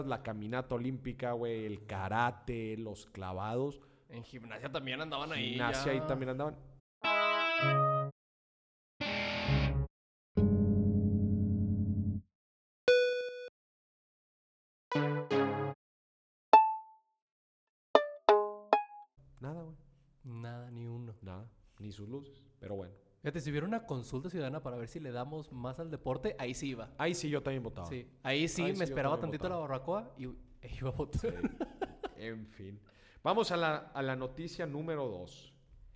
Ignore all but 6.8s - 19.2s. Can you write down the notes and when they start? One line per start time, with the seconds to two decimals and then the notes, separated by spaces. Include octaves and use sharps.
7.04 G#3 E4 E5
7.60 C#3 D#5
9.01 G#3 D4
9.44 C2 C#3
10.37 F1 G2 G#3
12.88 B4
14.92 D3 B4
15.31 G#2 C#3 G#4
16.53 A5
17.95 D5
18.29 G#3
18.73 G#5